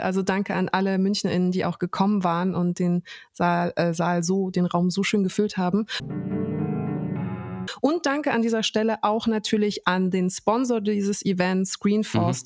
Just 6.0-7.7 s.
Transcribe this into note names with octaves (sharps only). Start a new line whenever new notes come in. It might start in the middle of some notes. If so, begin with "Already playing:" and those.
Already playing: C3 D#3 A3
G2 F#3
G2 A3
D#3
G#2
C3
G2
F#3
F#2 A#2
F3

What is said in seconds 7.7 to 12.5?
Und danke an dieser Stelle auch natürlich an den Sponsor dieses Events, Screenforce, mhm.